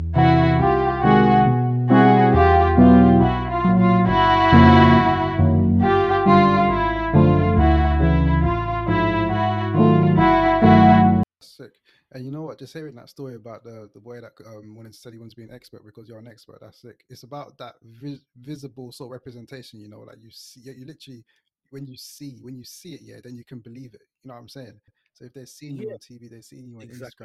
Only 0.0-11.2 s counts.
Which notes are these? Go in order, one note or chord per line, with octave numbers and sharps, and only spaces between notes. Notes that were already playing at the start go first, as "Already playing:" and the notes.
Already playing: E2
C3 E3 E4 F#4
C2 F4 G4
C3 D#3 G#3 F#4 G#4
B2
G3 C4 E4 F#4 G#4
E2 F4 G4
B2 F#3 B3 E4 F4 G4
B1 E4 F#4
F4
A#2 F#3
F4
G1 E4 F#4
F2 C#3 F3 A#3
G1
F#2 D#3 F#3 A#3
G1 F4 G4
F#2 D3 G3 F4
G#1 E4
F#2 D3 F3 A3 F4
D2 E4 F#4
C#3 E3 E4
A1 F4
G#2 F3 E4
G#2 E4 F#4
D#3 F#3 A3 F4
G1 E4 F#4
G2 D#3 F#3 A3 E4 F#4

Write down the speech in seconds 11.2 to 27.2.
Sick. And you know what? Just hearing that story about the the boy that um wanted to say he wants to be an expert because you're an expert. That's sick. It's about that vis- visible sort of representation. You know, like you see, you literally when you see when you see it, yeah, then you can believe it. You know what I'm saying? So if they're seeing you on TV, they're seeing you on exactly.